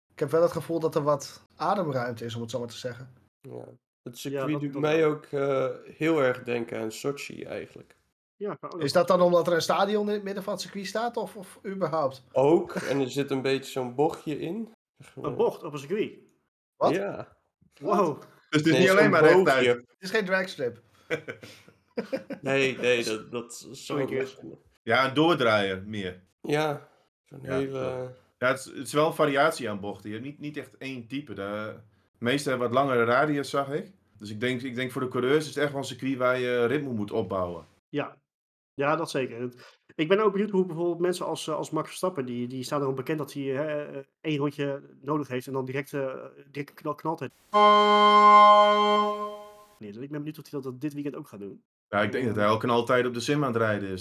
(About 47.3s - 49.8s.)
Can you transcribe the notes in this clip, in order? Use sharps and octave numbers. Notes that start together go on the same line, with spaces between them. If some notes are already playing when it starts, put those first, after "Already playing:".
G#3 C6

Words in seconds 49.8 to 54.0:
neerzet. Ik ben benieuwd of hij dat dit weekend ook gaat doen. Ja, ik denk dat hij elke knaltijd op de sim aan het rijden is.